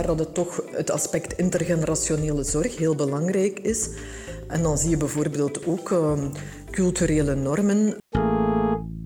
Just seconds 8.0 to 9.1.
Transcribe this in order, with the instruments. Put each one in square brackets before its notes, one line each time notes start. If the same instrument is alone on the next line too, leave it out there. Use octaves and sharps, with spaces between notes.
[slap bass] A1 [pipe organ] A3 A#3 G#4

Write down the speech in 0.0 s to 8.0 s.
dat het toch het aspect intergenerationele zorg heel belangrijk is. En dan zie je bijvoorbeeld ook uh, culturele normen,